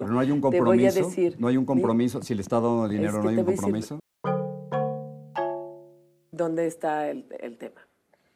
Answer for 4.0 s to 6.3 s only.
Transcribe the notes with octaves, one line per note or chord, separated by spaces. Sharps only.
D3 F#3 A4 C5 G5
D3 A3 C5 F#5 C#6
F4 C#5 E5 G#5 A5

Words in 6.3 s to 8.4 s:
¿Dónde está el, el tema?